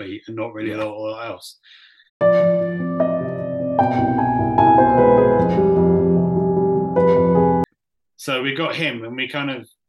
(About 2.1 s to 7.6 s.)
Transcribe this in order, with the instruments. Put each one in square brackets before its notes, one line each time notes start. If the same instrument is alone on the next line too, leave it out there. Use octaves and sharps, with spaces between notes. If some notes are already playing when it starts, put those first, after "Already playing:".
[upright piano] F3 D5
F3
F3
C4
C4 D#5
C3
C3
C4
B2 G5
C2
B2 G#5
C2
C2 G#5
B2 C5
G#3 B4
G#3 G#4
F2
G3
F2
F2
C3
G3
G3
G3
F2 B4
F2
C3 G#4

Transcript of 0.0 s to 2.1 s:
beat and not really a lot, else.